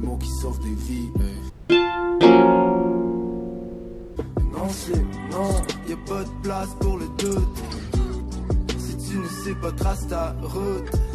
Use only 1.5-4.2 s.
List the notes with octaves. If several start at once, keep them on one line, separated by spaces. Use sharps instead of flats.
F4 A5
F3 F#3 A#3 C#4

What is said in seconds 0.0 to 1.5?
mots qui sauvent des vies.